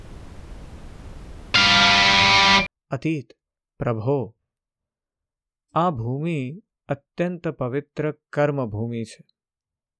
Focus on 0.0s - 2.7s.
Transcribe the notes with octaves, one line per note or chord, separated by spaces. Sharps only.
G3 F5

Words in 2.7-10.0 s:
અતીત પ્રભો, આ ભૂમિ અત્યંત પવિત્ર કર્મભૂમિ છે.